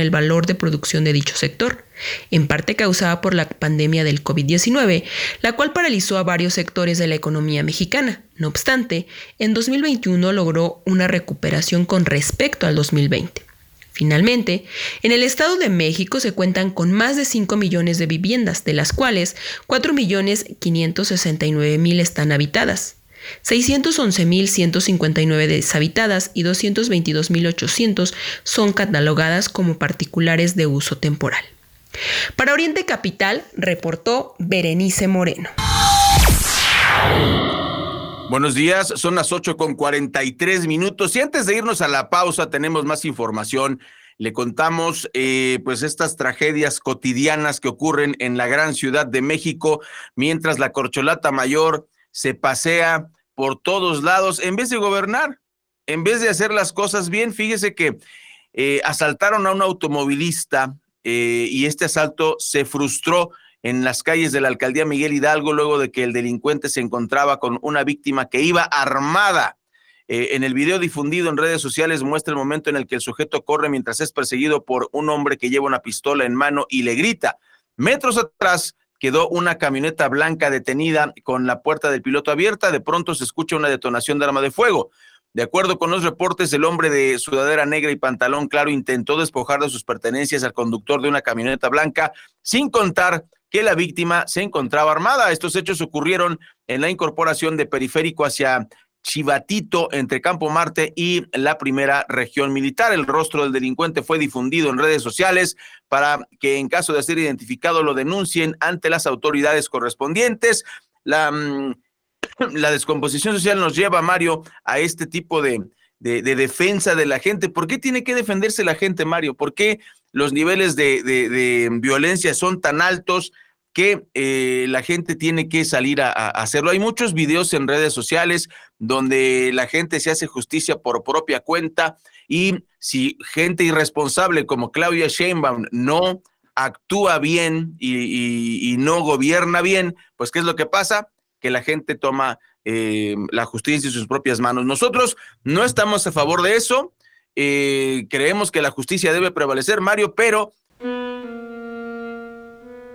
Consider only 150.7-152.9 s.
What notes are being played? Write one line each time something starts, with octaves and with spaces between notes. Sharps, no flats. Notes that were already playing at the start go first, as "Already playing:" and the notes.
B3
A#3
B3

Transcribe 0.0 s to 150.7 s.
el valor de producción de dicho sector, en parte causada por la pandemia del COVID-19, la cual paralizó a varios sectores de la economía mexicana. No obstante, en 2021 logró una recuperación con respecto al 2020. Finalmente, en el Estado de México se cuentan con más de 5 millones de viviendas, de las cuales 4.569.000 están habitadas. 611.159 deshabitadas y 222.800 son catalogadas como particulares de uso temporal. Para Oriente Capital, reportó Berenice Moreno. Buenos días, son las 8 con 43 minutos y antes de irnos a la pausa tenemos más información. Le contamos eh, pues estas tragedias cotidianas que ocurren en la gran ciudad de México mientras la corcholata mayor se pasea por todos lados en vez de gobernar, en vez de hacer las cosas bien. Fíjese que eh, asaltaron a un automovilista eh, y este asalto se frustró en las calles de la alcaldía Miguel Hidalgo luego de que el delincuente se encontraba con una víctima que iba armada. Eh, en el video difundido en redes sociales muestra el momento en el que el sujeto corre mientras es perseguido por un hombre que lleva una pistola en mano y le grita. Metros atrás, quedó una camioneta blanca detenida con la puerta del piloto abierta. De pronto se escucha una detonación de arma de fuego. De acuerdo con los reportes, el hombre de sudadera negra y pantalón claro intentó despojar de sus pertenencias al conductor de una camioneta blanca, sin contar que la víctima se encontraba armada. Estos hechos ocurrieron en la incorporación de periférico hacia Chivatito entre Campo Marte y la primera región militar. El rostro del delincuente fue difundido en redes sociales para que en caso de ser identificado lo denuncien ante las autoridades correspondientes. La, mm, descomposición social nos lleva, Mario, a este tipo de, de, defensa de la gente. ¿Por qué tiene que defenderse la gente, Mario? ¿Por qué los niveles de violencia son tan altos? Que eh, la gente tiene que salir a, hacerlo. Hay muchos videos en redes sociales donde la gente se hace justicia por propia cuenta y si gente irresponsable como Claudia Sheinbaum no actúa bien y, no gobierna bien, pues ¿qué es lo que pasa? Que la gente toma eh, la justicia en sus propias manos. Nosotros no estamos a favor de eso. eh, creemos que la justicia debe prevalecer, Mario, pero